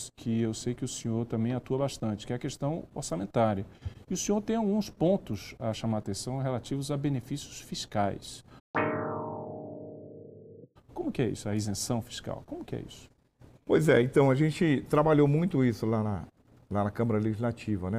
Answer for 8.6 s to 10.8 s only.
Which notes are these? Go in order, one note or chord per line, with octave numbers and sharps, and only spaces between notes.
G#1 G2 A#2 D3 D#4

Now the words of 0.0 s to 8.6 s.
que eu sei que o senhor também atua bastante, que é a questão orçamentária. E o senhor tem alguns pontos a chamar a atenção relativos a benefícios fiscais.